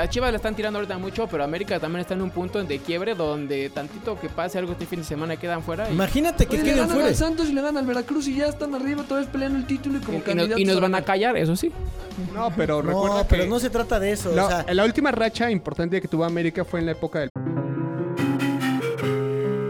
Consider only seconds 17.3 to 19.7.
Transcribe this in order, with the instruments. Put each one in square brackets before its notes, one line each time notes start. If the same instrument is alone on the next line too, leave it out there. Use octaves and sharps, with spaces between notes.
[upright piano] C3
E3
C#3
E3
F3
[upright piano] C3 [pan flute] C#4
[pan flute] C#4
C4
A#4
A#4
[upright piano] C3 [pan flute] G#4
[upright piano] G3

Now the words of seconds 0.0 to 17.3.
a Chivas le están tirando ahorita mucho, pero América también está en un punto de quiebre donde tantito que pase algo este fin de semana quedan fuera y, Imagínate que Oye, le queden ganan fuera. al Santos y le ganan al Veracruz y ya están arriba otra vez peleando el título y como y- y nos, candidatos y nos van a callar, eso sí. No, pero No, recuerda pero que no se trata de eso. la, o sea, la última racha importante que tuvo América fue en la época del